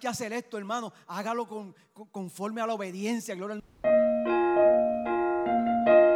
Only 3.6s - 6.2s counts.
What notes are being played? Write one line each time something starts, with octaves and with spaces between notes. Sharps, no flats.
A#3 D#5
F4 A#4 F5 G#5
D#5
A#3 F5
F4 A#4 F5 G#5
A#3 F5
F5
F4 A#4 D#5 F5 G#5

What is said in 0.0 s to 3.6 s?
que hacer esto, hermano, hágalo con, conforme a la obediencia, gloria al